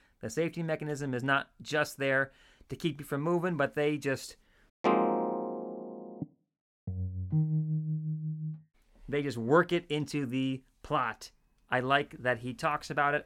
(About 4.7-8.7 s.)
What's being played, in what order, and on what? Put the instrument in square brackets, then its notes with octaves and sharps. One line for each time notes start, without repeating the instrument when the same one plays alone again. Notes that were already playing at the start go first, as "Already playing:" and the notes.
[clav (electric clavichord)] F3 F#3 G#3 A#3 C4 D#4
[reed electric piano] F#2
D#3